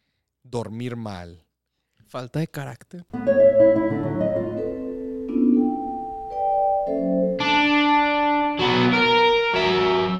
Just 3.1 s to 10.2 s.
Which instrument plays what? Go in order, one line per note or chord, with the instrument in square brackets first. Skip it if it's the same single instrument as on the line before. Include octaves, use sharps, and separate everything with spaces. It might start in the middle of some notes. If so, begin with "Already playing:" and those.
[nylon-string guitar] B3
C#5
E5
E4
E4
D3
F#3
D#5
F4
[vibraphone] C4 A4 B4
A#3 B3 C#4 D4 E4 F4
A4 G5
B4 D5 G5
F#3 A#3 C#4 A4 C5 E5
[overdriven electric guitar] D4
F#3 B3
A#4
F#3 E5